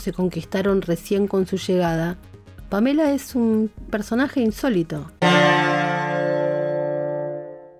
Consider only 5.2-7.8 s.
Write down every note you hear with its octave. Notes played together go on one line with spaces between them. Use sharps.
D3 F3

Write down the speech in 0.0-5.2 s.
se conquistaron recién con su llegada, Pamela es un personaje insólito.